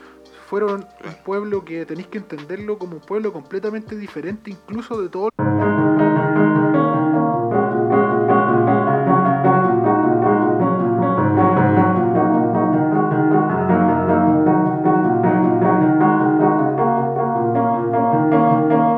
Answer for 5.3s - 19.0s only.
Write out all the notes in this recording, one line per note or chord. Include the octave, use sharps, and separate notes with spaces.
G#2
G#3 D#4
D#3
G#3 D#4
D#3
G#3 D#4
D#3
A#3 C#4
D#3
A#3 C#4
A#2
G#3 C#4 F#4
A#2
G#3 C#4 F#4
A#2
G#3 C#4 F#4
A#2
G#3 C#4 F#4
C#3
F#3 C#4 F#4
C#3
F#3 C#4 F#4
A#2
G#3 D#4 F#4
A#2
G#3 D#4 F#4
A#2
F#3 C#4
A#2
F#3 C#4
G#2
F#3 C#4 F#4
G#2
F#3 C#4 F#4
A#2
F#3 A#3 D#4 F#4
A#2
F#3 A#3 D#4 F#4
D#3
G#3 F#4
D#3
G#3 F#4
F#2
F#3 A#3 D#4
F#2
F#3 A#3 D#4
D#3
F#3 D#4 F#4
D#3
F#3 D#4 F#4
A#2
F#3 D#4 F#4
A#2
F#3 D#4 F#4
D#3
G#3 D#4 F#4
D#3
G#3 D#4 F#4
C#3
A#3 F#4
C#3
A#3 F#4
A#2
A#3 C#4
A#2
A#3 C#4
D#3
A#3 C#4
D#3
A#3 C#4